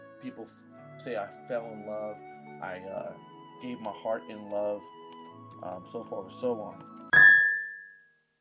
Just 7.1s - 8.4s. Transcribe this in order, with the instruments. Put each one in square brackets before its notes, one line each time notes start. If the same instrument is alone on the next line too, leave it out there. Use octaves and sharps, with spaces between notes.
[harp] G#6 A6